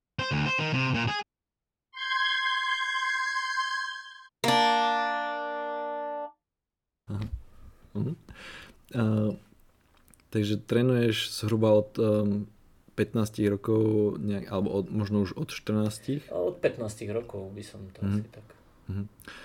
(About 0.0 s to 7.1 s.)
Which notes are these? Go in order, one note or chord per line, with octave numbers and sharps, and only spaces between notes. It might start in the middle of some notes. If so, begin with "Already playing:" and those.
C5
D2
C5
D#3
C3
A#2
G#4
C6 G6 G#6
A#3 D4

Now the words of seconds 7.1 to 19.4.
Aha. Uh-huh. Uh, takže trénuješ zhruba od um, 15 rokov, nejak, alebo od, možno už od 14? Od 15 rokov by som to mm. asi tak. Mm.